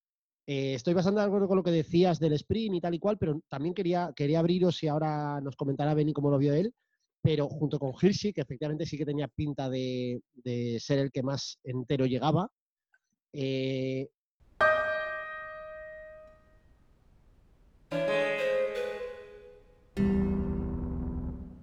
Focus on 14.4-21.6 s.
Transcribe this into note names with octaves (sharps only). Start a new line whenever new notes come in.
D#5 D6 G6
E3 D4 C#5
G#3 A3
C5
B4
D1 B1 E2 G3